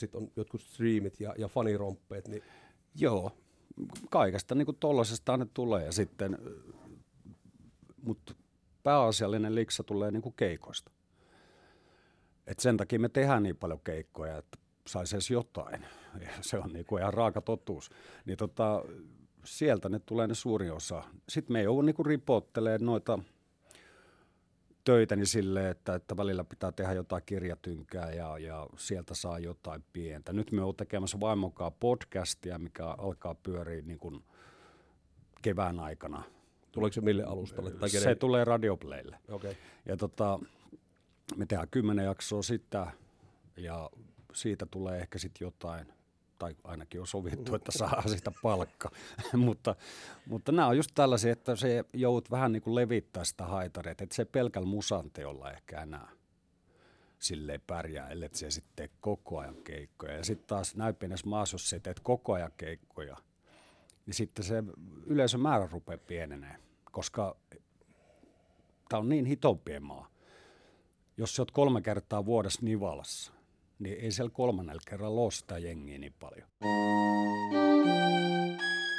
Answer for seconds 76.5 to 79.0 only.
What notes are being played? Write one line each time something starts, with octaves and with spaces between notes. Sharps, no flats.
G#2 A#5
D4 G4
F3 G5
G#6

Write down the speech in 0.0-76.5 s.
sitten on jotkut streamit ja, ja faniromppeet. Niin... Joo, kaikesta niin tollasesta ne tulee ja sitten, mutta pääasiallinen liksa tulee niin kuin keikoista. Et sen takia me tehdään niin paljon keikkoja, että saisi edes jotain. Se on niin kuin ihan raaka totuus. Niin tota, sieltä ne tulee ne suurin osa. Sitten me ei ole niin ripottelemaan noita töitäni silleen, että, että välillä pitää tehdä jotain kirjatynkää ja, ja sieltä saa jotain pientä. Nyt me olemme tekemässä vaimonkaan podcastia, mikä alkaa pyöriä niin kuin kevään aikana. Tuleeko se mille alustalle? Tai se tulee Radioplaylle. Okay. Ja tota, me tehdään kymmenen jaksoa sitä ja siitä tulee ehkä sitten jotain, tai ainakin on sovittu, että saa sitä palkka. mutta, mutta nämä on just tällaisia, että se joudut vähän niin kuin levittää sitä haitaria, että se pelkällä musanteolla ehkä enää silleen pärjää, ellei se sitten tee koko ajan keikkoja. Ja sitten taas näypienessä maassa, jos teet koko ajan keikkoja, niin sitten se yleisömäärä rupeaa pienenee, koska tämä on niin hitompien maa. Jos sä oot kolme kertaa vuodessa Nivalassa, niin ei siellä kolmannella kerralla ole sitä jengiä niin paljon.